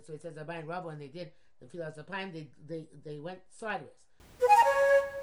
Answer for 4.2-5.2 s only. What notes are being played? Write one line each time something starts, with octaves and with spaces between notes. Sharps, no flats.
B4
G#5
A#5
C#5